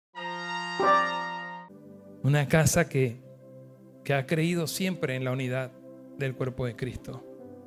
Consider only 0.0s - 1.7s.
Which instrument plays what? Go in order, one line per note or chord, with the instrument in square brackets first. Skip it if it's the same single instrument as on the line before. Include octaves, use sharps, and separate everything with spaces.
[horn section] F3 A#5
[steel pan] G4 D5